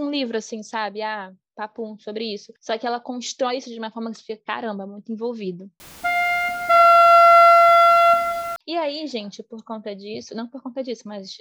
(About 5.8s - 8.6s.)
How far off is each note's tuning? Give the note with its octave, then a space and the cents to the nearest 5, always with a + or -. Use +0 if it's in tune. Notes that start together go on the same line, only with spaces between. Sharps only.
F5 +10
F5 -40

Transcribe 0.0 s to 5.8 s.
um livro assim, sabe? Ah, papum sobre isso. Só que ela constrói isso de uma forma que você fica, caramba, muito envolvido.